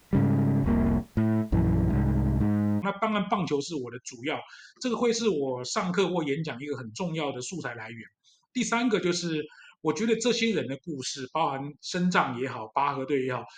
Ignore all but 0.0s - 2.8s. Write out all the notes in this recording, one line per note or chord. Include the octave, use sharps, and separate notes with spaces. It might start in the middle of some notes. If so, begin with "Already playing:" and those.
G#2 C#3 G3
F1 C2 A#3
A2
A#1 F#2 E3
C2 G#2
G#2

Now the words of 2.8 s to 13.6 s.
那当然，棒球是我的主要，这个会是我上课或演讲一个很重要的素材来源。第三个就是，我觉得这些人的故事，包含身障也好，拔河队也好，